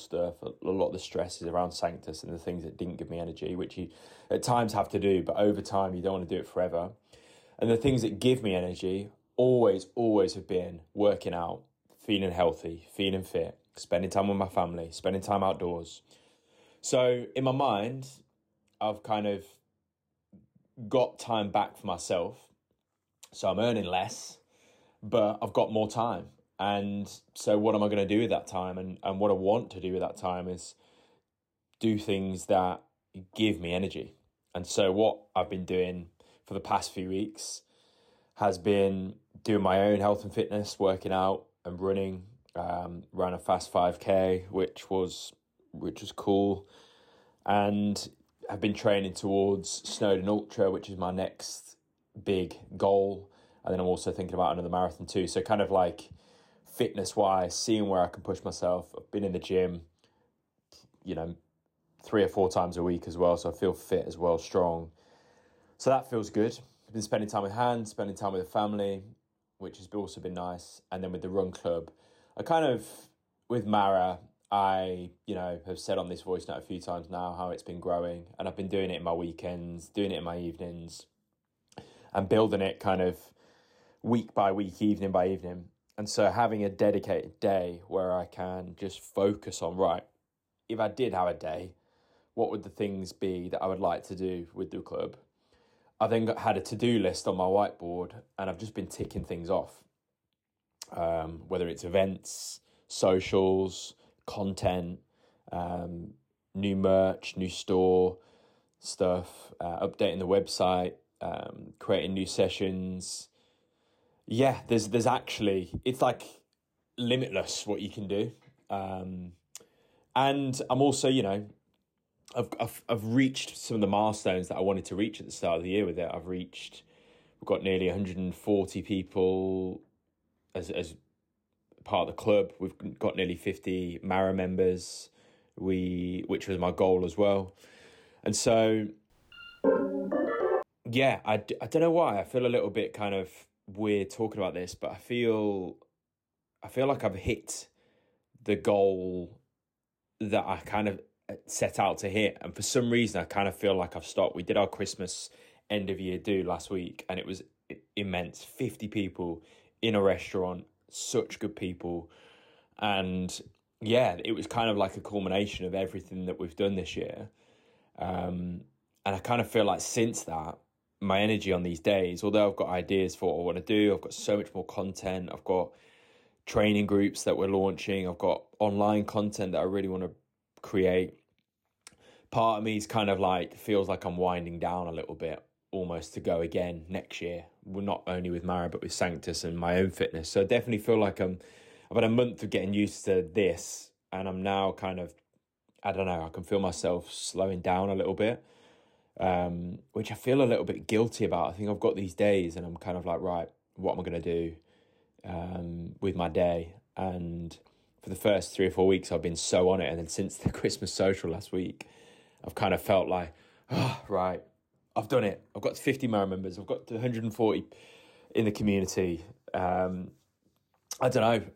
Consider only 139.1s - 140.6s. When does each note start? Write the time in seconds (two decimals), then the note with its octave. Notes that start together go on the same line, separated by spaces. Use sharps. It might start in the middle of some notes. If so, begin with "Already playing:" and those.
139.32 F6
139.64 G3 C4 C#4 A4 A#4 C5
139.77 G3 C#4
140.12 C4 D4 D#4 F4 D5
140.27 A#4 D5 E5
140.40 F#4 G4 A4 C5 D5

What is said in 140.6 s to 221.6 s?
yeah, I, I don't know why I feel a little bit kind of we're talking about this, but I feel I feel like I've hit the goal that I kind of set out to hit, and for some reason I kind of feel like I've stopped. We did our Christmas end of year do last week, and it was immense. Fifty people in a restaurant, such good people, and yeah, it was kind of like a culmination of everything that we've done this year. Um, and I kind of feel like since that, my energy on these days, although I've got ideas for what I want to do, I've got so much more content, I've got training groups that we're launching, I've got online content that I really want to create. Part of me is kind of like feels like I'm winding down a little bit almost to go again next year. Well, not only with Mara but with Sanctus and my own fitness. So I definitely feel like I'm I've had a month of getting used to this and I'm now kind of I don't know, I can feel myself slowing down a little bit um, which I feel a little bit guilty about. I think I've got these days and I'm kind of like, right, what am I going to do um, with my day? And for the first three or four weeks, I've been so on it. And then since the Christmas social last week, I've kind of felt like, oh, right, I've done it. I've got 50 Mara members, I've got 140 in the community. Um, I don't know.